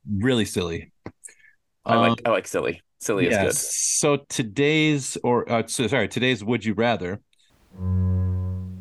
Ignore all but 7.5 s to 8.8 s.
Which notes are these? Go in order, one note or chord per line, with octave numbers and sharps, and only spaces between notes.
F#2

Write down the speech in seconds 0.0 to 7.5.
really silly. I Um, like I like silly. Silly is yeah, good. So today's or uh, so, sorry, today's Would You Rather